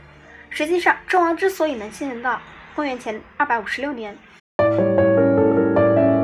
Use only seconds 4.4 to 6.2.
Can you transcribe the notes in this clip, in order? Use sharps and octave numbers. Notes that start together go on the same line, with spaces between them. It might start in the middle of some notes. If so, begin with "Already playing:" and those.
A2 D5
G3 C#5
A2 C#5
C#4 A#4
A2 A4
A4
G3 A#4
A2 D5
C#4 E5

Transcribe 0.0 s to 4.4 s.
实际上，周王之所以能幸存到公元前二百五十六年，